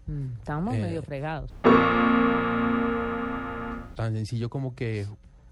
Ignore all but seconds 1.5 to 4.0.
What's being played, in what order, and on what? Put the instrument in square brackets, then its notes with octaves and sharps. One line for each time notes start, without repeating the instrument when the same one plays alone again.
[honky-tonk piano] F2 A#2 A#3 C#6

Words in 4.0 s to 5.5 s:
Tan sencillo como que